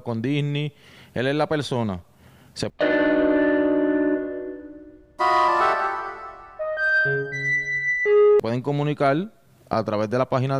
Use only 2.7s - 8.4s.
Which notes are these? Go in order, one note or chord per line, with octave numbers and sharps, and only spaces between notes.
D4 D#4 F#4 B4 D5 D#5
F4 F#4 D#5 B5
F4 D5 A5
G4 A4 E5 F#5
G4
D#5
G6
C#3
B6
G#4